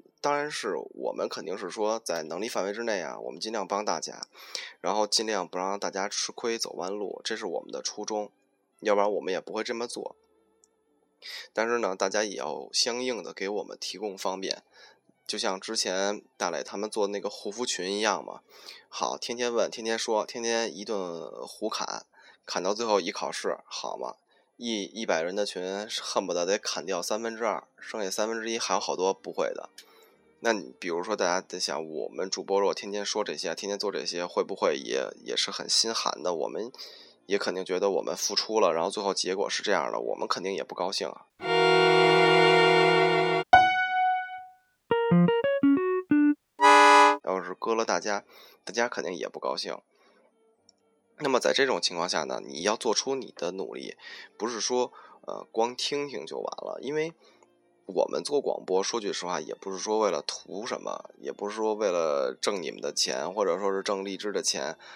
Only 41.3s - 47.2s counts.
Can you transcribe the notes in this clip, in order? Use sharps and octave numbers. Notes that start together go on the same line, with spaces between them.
E3 F#4 A#4 F5
F#5
A#4
F3
A#4
C#5
C#4
F#4
D4
D4 G#4 B5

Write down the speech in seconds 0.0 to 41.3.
当然是我们肯定是说在能力范围之内啊，我们尽量帮大家，然后尽量不让大家吃亏走弯路，这是我们的初衷。要不然我们也不会这么做。但是呢，大家也要相应的给我们提供方便。就像之前大磊他们做那个护肤群一样嘛，好，天天问，天天说，天天一顿胡砍，砍到最后一考试，好嘛，一一百人的群恨不得得砍掉三分之二，剩下三分之一还有好多不会的。那你比如说大家在想，我们主播如果天天说这些，天天做这些，会不会也也是很心寒的？我们也肯定觉得我们付出了，然后最后结果是这样的，我们肯定也不高兴啊。